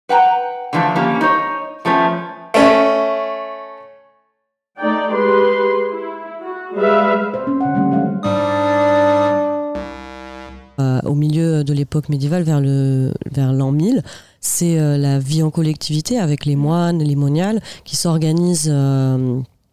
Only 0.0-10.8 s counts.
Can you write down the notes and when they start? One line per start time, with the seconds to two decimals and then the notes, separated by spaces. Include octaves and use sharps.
0.09 B4 F#5 G5 A#5
0.73 D3 E3 F3 A3 A4
0.95 D3 G3 A#3 C#4
1.21 D#4 C#5
1.85 F3 A3 B3 C#4
2.54 A3 C#4
4.79 A3 D#4 D5 G5
5.14 G#3 G4 B4 C6
5.90 E4
6.41 F#4
6.75 G3 G#3 B4 E5 F5
7.34 C5
7.47 C#4
7.61 D3 F#5
7.74 D#3 G3 A3 C#4
7.91 F#3 G#3 C#4 F5
8.23 G#2 G3 D4 D#6
9.75 C2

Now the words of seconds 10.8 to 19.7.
euh, au milieu de l'époque médiévale, vers le vers l'an 1000, c'est euh, la vie en collectivité avec les moines, les moniales, qui s'organisent euh,